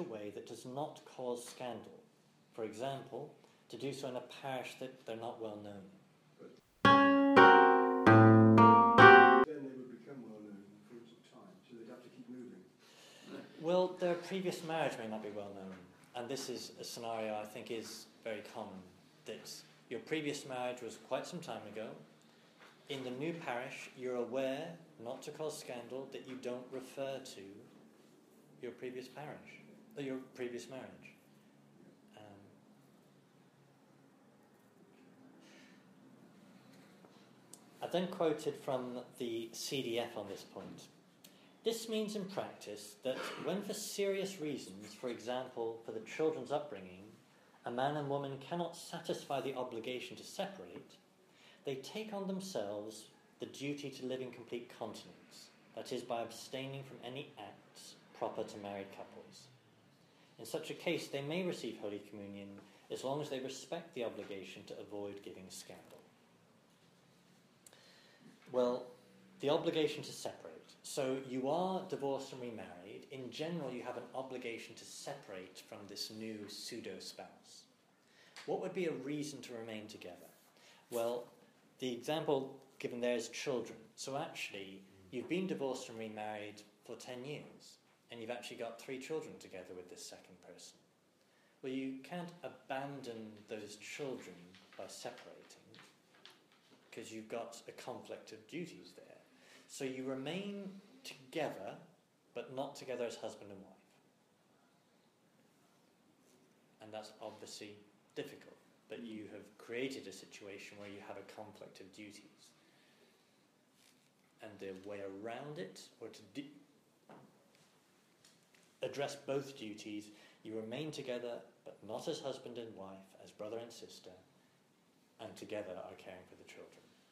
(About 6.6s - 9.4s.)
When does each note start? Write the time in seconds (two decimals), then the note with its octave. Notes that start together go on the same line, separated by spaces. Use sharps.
6.85 C#4
7.36 C4 F#4 A#4
8.07 A2
8.58 A#3
8.98 C4 F#4 G4